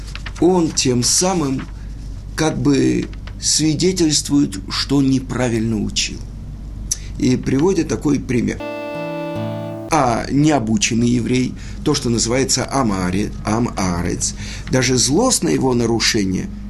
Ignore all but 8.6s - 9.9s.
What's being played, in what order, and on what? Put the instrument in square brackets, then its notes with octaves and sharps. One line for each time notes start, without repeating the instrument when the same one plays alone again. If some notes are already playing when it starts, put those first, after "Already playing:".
Already playing: [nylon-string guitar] A2 A#3 [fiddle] D4
[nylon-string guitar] E3
A2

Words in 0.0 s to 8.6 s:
он тем самым как бы свидетельствует, что он неправильно учил. И приводит такой пример.